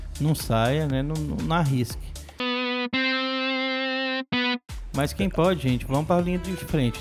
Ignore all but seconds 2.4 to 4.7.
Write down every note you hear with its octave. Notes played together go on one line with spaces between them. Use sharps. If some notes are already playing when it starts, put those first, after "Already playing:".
Already playing: B3
C4
B3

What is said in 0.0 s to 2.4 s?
não saia, né? Não, não, não arrisque.